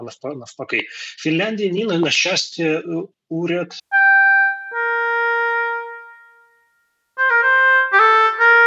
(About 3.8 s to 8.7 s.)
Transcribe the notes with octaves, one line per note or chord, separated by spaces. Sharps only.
G5
A#4
C5
A#4
C5
G4
A4
A#4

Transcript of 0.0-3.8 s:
навпаки. Фінляндія ні на щастя уряд,